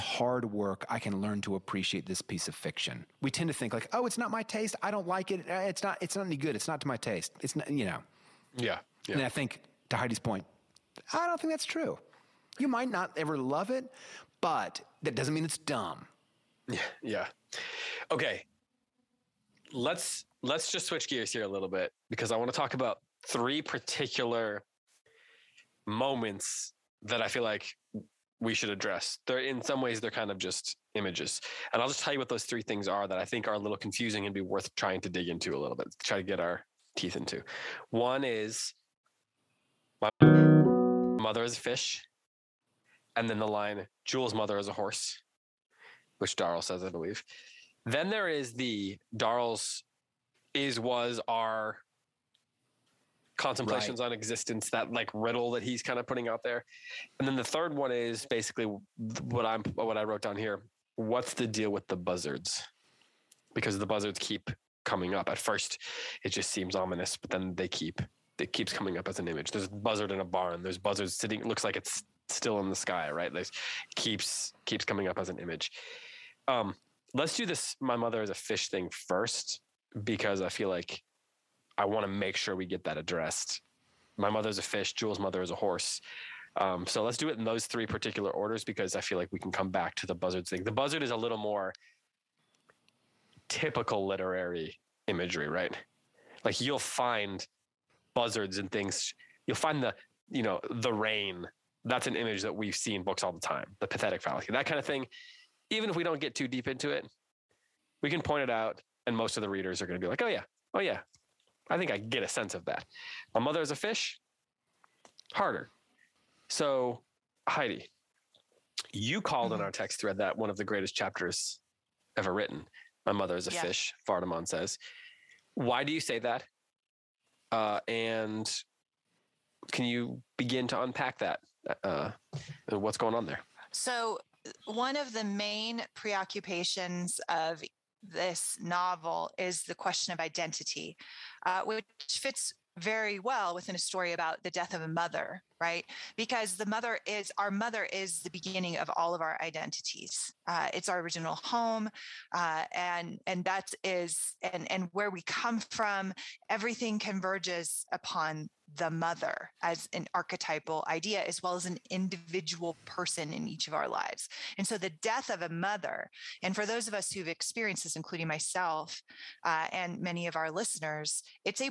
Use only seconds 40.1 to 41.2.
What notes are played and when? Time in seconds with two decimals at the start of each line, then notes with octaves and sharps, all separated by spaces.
40.22 D#3 F#3 B3 F#4
40.65 F#3 B3 F#4